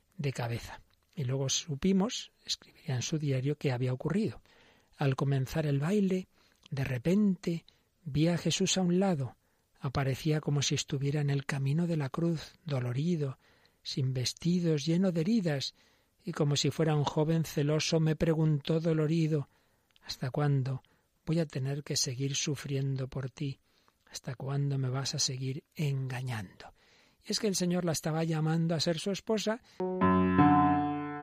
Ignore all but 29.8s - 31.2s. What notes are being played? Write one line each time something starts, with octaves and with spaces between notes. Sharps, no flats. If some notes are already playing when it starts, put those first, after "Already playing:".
Already playing: F#3
F#2
D3